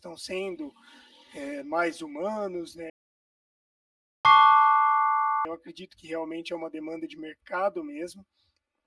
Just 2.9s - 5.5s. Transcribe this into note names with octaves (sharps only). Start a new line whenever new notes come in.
A5 C#6 D6 F#6 C7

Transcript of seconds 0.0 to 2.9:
estão sendo é, mais humanos, né?